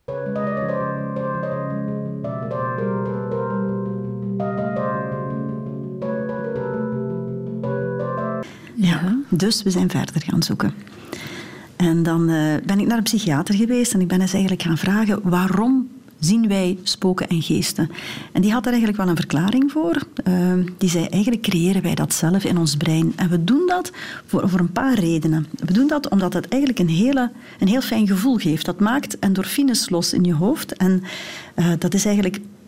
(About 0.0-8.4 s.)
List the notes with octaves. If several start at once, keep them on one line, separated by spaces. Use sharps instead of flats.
C#3 B4 C#5
G#3
D#5
C#3 D5
F3 C#5
C5 D5
C#3
G#3
C#3 C5 D5
F3
C#5 D#5
C#3
G#3
C#3
F3
B2 D5 E5
A#3
C5 D5
B2
G3 G#4 A#4
B2
A4 B4
A#3
B2 A#4 C5
G3
B2
A#3
B2
G3
C#3 D#5 F5
A3 D#5 F5
C#3 C5 D5
F#3
C#3
A3
C#3
F#3
C#3
A3 B4 C#5
C#3
B4 C#5
F#3
A#4
C3 A4 B4
A3
C3
F3
C3
A3
C3 B4 C#5
F3
C3 C5 D5
A3 D5 E5